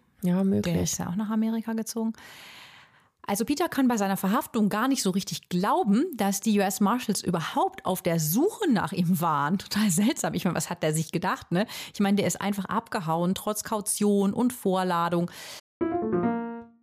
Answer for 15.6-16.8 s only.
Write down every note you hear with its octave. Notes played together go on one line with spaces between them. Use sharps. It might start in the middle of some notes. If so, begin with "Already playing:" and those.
E4
F4
A3
F3
A#3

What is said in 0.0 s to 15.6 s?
Ja, möglich. Der ist ja auch nach Amerika gezogen. Also Peter kann bei seiner Verhaftung gar nicht so richtig glauben, dass die US Marshals überhaupt auf der Suche nach ihm waren. Total seltsam. Ich meine, was hat der sich gedacht, ne? Ich meine, der ist einfach abgehauen, trotz Kaution und Vorladung.